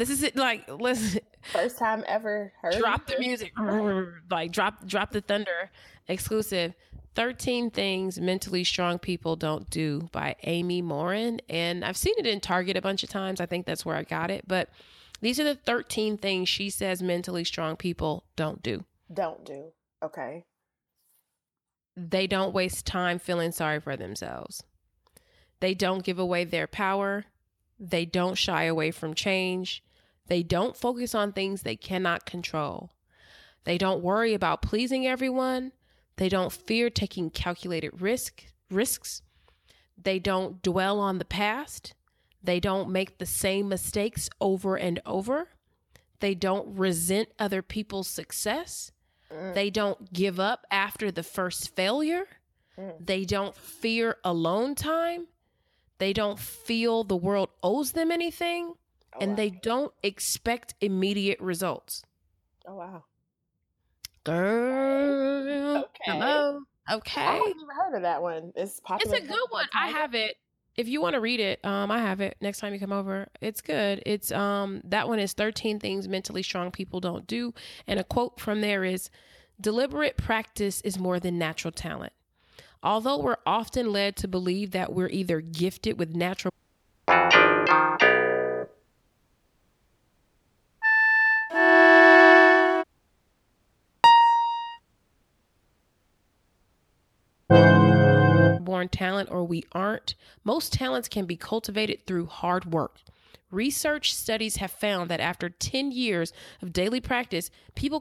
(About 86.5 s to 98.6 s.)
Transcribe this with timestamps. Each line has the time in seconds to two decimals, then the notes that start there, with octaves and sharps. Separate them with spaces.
87.08 F2 E3 F4 F#4
87.31 G#1 F3 D4 B4 G5 A#5
87.67 D#3 F3 C5
88.00 B1 B3 G4 F5 A#5
90.83 A5
91.56 E4 F#4 A5
94.04 A#5
97.50 G#2 C#3 E3 C5 F#5 G6